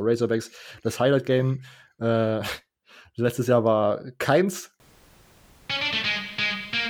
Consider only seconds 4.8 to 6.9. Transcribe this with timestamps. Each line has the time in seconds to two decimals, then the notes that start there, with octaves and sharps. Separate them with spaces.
5.70 C#4
5.82 D4
5.93 A3
6.05 G#3
6.39 G#3
6.74 A#3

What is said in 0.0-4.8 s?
Razorbacks. Das Highlight Game äh, letztes Jahr war keins.